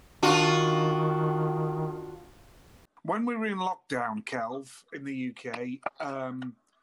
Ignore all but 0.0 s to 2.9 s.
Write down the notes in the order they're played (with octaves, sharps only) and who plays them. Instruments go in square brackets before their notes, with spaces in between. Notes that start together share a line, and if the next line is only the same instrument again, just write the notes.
[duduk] D#3 [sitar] D4 F4 F#4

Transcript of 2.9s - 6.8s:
When we were in lockdown, Kelv, in the UK, um,